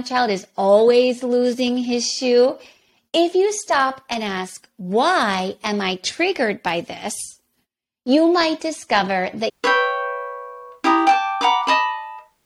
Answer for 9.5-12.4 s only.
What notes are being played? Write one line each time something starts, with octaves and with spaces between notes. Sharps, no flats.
B4 C#5 E5 G5
E4 G4 A#5 D#6
G5 A5 D6
F#5 A#5 B5 D6
D#5 A5 B5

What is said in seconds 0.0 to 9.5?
child is always losing his shoe, if you stop and ask, why am I triggered by this? You might discover that